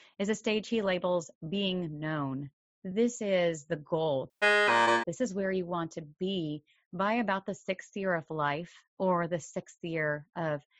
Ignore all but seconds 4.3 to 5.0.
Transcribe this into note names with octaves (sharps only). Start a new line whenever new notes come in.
G#3
A#2
A#2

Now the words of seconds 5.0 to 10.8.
This is where you want to be by about the sixth year of life or the sixth year of